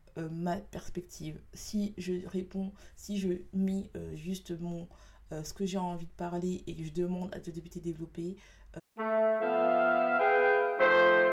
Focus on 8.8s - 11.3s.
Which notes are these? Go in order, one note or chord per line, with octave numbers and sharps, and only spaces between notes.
A3
F3 B3 E5 F5
G#4 B4 F5 G5
D#3 F3 A3 C5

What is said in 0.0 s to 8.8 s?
euh, ma perspective. Si je réponds, si je mets euh, euh, ce que j'ai envie de parler et que je demande à te débuter développer